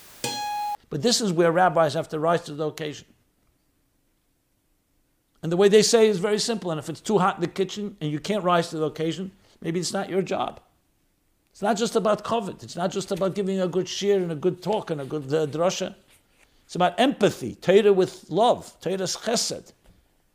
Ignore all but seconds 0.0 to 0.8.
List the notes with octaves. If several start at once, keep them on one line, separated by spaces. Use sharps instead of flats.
G#5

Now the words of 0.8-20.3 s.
but this is where rabbis have to rise to the occasion. And the way they say is very simple. And if it's too hot in the kitchen and you can't rise to the occasion, maybe it's not your job. It's not just about covet. It's not just about giving a good shiur and a good talk and a good uh, drasha. It's about empathy, Torah with love, Torah's chesed.